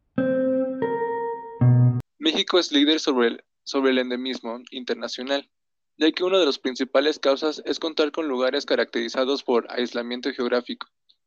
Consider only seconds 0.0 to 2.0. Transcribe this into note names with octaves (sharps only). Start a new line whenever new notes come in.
C4
A#4
B2